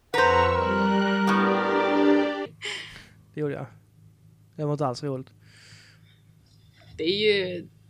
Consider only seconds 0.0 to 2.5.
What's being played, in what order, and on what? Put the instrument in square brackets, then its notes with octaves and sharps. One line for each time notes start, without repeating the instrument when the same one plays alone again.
[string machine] F2 C#6 E6 [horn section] A4 F#5 A#5 [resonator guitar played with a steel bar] B4 C5
[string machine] G3 F#6 [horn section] A#4
[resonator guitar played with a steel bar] A2 B3 [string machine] D4 G4 D5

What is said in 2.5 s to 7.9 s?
det gjorde jag. Det var inte alls roligt. Det är ju,